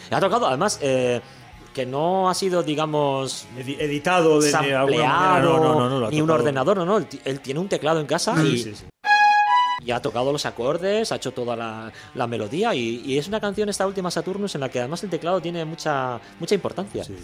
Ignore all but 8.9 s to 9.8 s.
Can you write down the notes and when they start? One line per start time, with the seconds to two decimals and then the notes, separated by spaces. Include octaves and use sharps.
9.06 G#5
9.48 B5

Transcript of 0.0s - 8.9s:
Ha tocado, además, eh, que no ha sido, digamos, Edi- Editado de, de alguna No, no, no, ni un ordenador, no, no. Él, ti- él tiene un teclado en casa y, sí, sí.